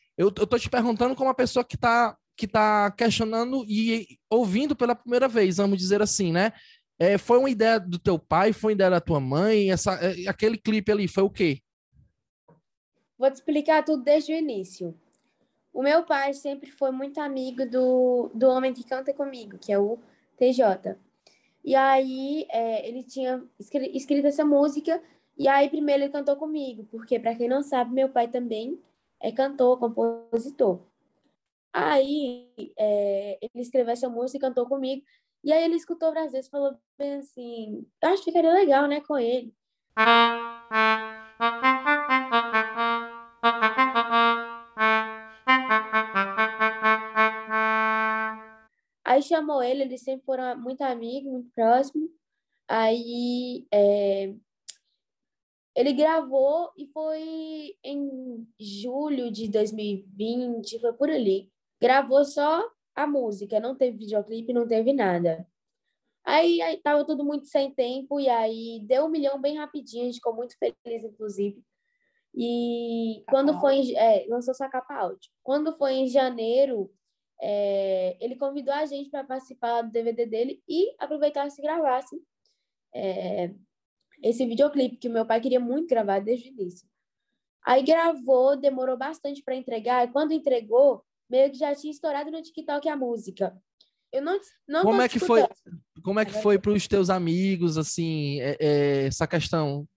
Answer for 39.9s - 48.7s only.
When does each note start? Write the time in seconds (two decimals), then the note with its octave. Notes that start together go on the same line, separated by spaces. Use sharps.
39.98 A3
40.05 A#3
40.73 A3
41.41 A#3
41.63 C4
41.86 D4
42.09 C4
42.32 A#3
42.53 A3
42.77 A#3
43.44 A#3
43.62 A3
43.77 C4
43.95 A#3
44.11 A#3
44.79 A3
45.48 C4
45.69 A3
45.93 A3
46.15 G3
46.37 A3
46.60 A3
46.83 A3
47.16 A3
47.50 A3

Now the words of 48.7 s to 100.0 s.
Aí chamou ele, eles sempre foram muito amigos, muito próximos. Aí é, ele gravou e foi em julho de 2020, foi por ali. Gravou só a música, não teve videoclipe, não teve nada. Aí, aí tava tudo muito sem tempo, e aí deu um milhão bem rapidinho, a gente ficou muito feliz, inclusive. E capa quando foi em, é, lançou sua capa áudio. Quando foi em janeiro, é, ele convidou a gente para participar do DVD dele e aproveitar se gravasse é, esse videoclipe que o meu pai queria muito gravar desde o início. Aí gravou, demorou bastante para entregar, e quando entregou, meio que já tinha estourado no TikTok a música. Eu não, não como é que foi Como é que foi para os teus amigos, assim, é, é, essa questão?